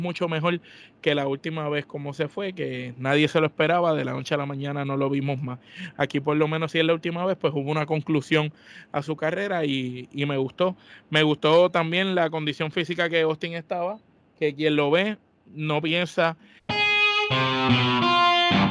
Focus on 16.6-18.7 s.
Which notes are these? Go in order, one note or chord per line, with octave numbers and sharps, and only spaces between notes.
G#4
C3
B2
F4
E2 G2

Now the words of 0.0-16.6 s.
mucho mejor que la última vez como se fue, que nadie se lo esperaba, de la noche a la mañana no lo vimos más. Aquí por lo menos si es la última vez, pues hubo una conclusión a su carrera y, y me gustó. Me gustó también la condición física que Austin estaba, que quien lo ve no piensa